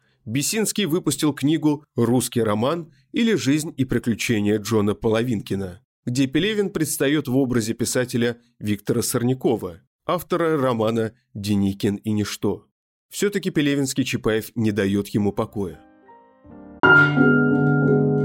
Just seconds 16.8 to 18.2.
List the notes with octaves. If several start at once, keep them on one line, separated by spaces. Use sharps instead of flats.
D3 F6
G#3 B3
D3
G#3 B3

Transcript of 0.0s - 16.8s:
Бесинский выпустил книгу «Русский роман» или «Жизнь и приключения Джона Половинкина», где Пелевин предстает в образе писателя Виктора Сорнякова, автора романа «Деникин и ничто». Все-таки Пелевинский Чапаев не дает ему покоя.